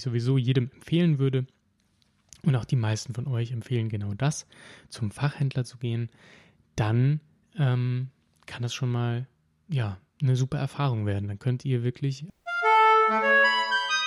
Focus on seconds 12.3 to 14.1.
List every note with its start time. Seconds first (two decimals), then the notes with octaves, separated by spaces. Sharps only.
12.47 F5
12.64 A4
13.10 A3
13.22 C#5
13.44 B5
13.71 G6
13.89 D#6